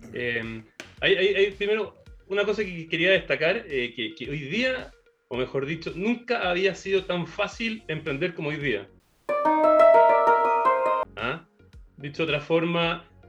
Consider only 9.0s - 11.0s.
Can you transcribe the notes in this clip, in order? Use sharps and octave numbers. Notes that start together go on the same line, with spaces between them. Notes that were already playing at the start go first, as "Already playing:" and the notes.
D5
D#4
E5
E5
A#4
D5
A#4
D#6
C5
D#5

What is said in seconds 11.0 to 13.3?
¿ah? Dicho de otra forma,